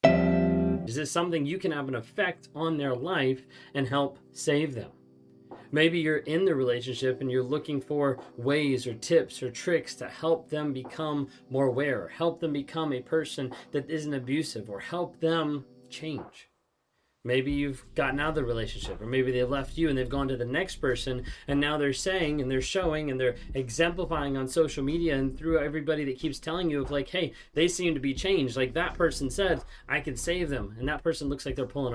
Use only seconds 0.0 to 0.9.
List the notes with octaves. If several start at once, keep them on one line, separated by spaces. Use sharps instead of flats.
D#2 C#3 F3 G3 C4 E5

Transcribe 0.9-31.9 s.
Is this something you can have an effect on their life and help save them? Maybe you're in the relationship and you're looking for ways or tips or tricks to help them become more aware, help them become a person that isn't abusive, or help them change. Maybe you've gotten out of the relationship, or maybe they've left you and they've gone to the next person, and now they're saying and they're showing and they're exemplifying on social media and through everybody that keeps telling you of like, hey, they seem to be changed. Like that person said, I can save them, and that person looks like they're pulling